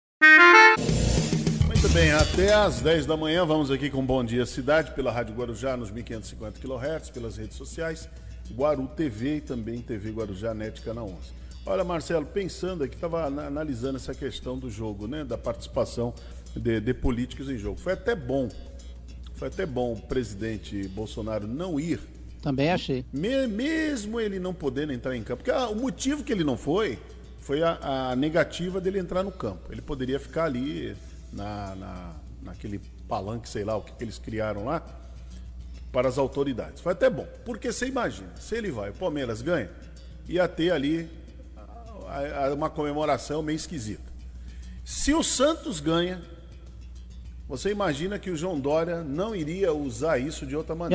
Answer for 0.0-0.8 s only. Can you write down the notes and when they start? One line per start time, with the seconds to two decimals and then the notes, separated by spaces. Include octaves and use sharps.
0.22 D#4
0.38 F4
0.54 A4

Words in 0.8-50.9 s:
Muito bem, até às 10 da manhã vamos aqui com Bom Dia Cidade pela Rádio Guarujá nos 1550 kHz, pelas redes sociais, Guaru TV e também TV Guarujá Net Canal 11. Olha, Marcelo, pensando aqui, estava analisando essa questão do jogo, né, da participação de, de políticos em jogo. Foi até bom, foi até bom o presidente Bolsonaro não ir. Também achei. Me, mesmo ele não podendo entrar em campo, porque ah, o motivo que ele não foi foi a, a negativa dele entrar no campo. Ele poderia ficar ali na, na, naquele palanque, sei lá, o que, que eles criaram lá, para as autoridades. Foi até bom, porque você imagina, se ele vai, o Palmeiras ganha, ia ter ali uma comemoração meio esquisita. Se o Santos ganha, você imagina que o João Dória não iria usar isso de outra maneira.